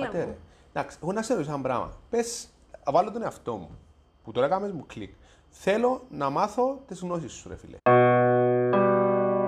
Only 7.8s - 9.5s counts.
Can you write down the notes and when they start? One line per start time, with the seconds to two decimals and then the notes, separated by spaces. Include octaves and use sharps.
7.86 B2
8.73 G3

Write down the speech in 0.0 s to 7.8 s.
Πατέρα. Εντάξει, εγώ να σε ρωτήσω ένα πράγμα. Πες, βάλω τον εαυτό μου, που τώρα έκαμε μου κλικ. Θέλω να μάθω τις γνώσεις σου, ρε φιλε.